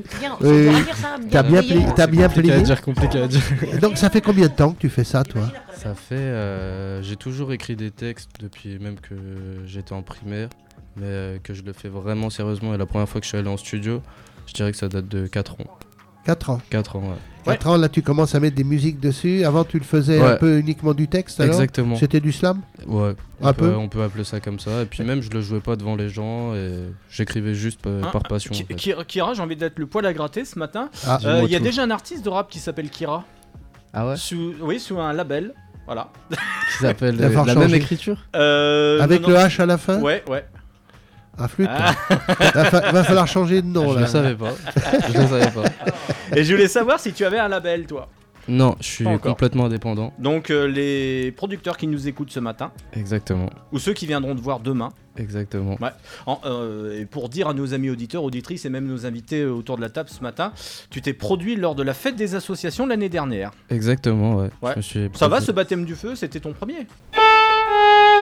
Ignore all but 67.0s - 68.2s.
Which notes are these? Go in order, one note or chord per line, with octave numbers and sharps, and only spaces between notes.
A4
G#4